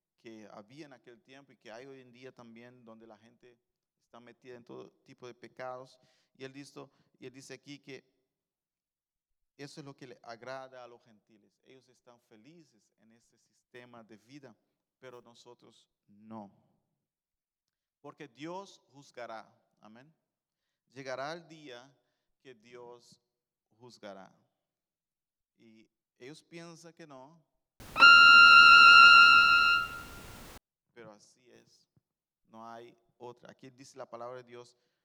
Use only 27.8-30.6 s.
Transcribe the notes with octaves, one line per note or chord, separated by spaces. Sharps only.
E6 F6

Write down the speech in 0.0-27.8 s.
que había en aquel tiempo y que hay hoy en día también donde la gente está metida en todo tipo de pecados. Y él dice aquí que eso es lo que le agrada a los gentiles. Ellos están felices en este sistema de vida, pero nosotros no. Porque Dios juzgará. Amén. Llegará el día que Dios juzgará. Y ellos piensan que no,